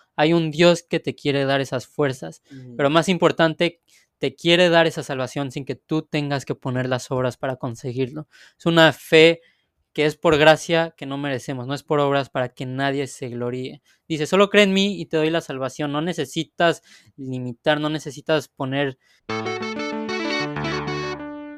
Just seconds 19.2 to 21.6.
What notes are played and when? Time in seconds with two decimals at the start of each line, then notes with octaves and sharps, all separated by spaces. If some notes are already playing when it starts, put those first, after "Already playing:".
19.29 A2 A4
19.45 F#4 A4
19.61 A3 A4
19.76 D4 A4
19.92 A3
20.09 A3 F#4
20.19 E4
20.25 D4
20.30 F#4
20.40 D3
20.56 D2
20.64 E4
20.72 D3 F#4
20.87 D2 F#4
21.03 D4
21.19 D4